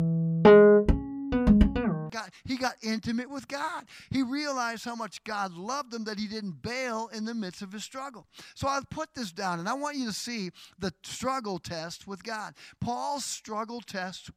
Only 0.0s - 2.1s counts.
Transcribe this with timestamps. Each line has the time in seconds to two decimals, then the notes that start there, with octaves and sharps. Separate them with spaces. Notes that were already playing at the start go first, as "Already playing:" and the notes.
Already playing: E3
0.45 G#3
0.88 C#4
1.32 B3
1.47 G#3
1.61 C#4
1.75 B3
1.90 D#3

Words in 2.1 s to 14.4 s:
got he got intimate with God. He realized how much God loved him that he didn't bail in the midst of his struggle. So I've put this down and I want you to see the struggle test with God. Paul's struggle test